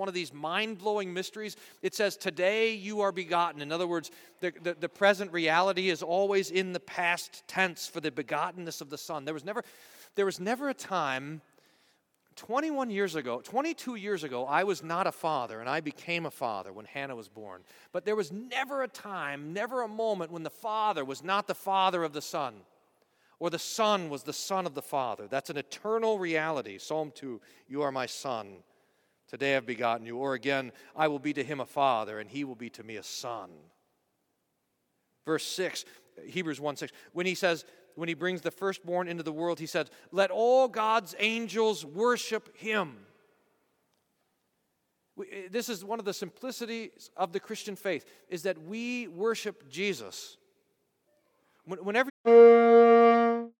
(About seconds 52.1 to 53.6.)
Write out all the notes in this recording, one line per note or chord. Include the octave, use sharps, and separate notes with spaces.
A#3 A#4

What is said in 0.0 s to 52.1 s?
one of these mind blowing mysteries. It says, Today you are begotten. In other words, the, the, the, present reality is always in the past tense for the begottenness of the Son. There was never, there was never a time 21 years ago, 22 years ago, I was not a father and I became a father when Hannah was born. But there was never a time, never a moment when the father was not the father of the son or the son was the son of the father. That's an eternal reality. Psalm 2 You are my son. Today I've begotten you. Or again, I will be to him a father and he will be to me a son. Verse 6, Hebrews 1 6, when he says, when he brings the firstborn into the world, he said, Let all God's angels worship him. This is one of the simplicities of the Christian faith, is that we worship Jesus. Whenever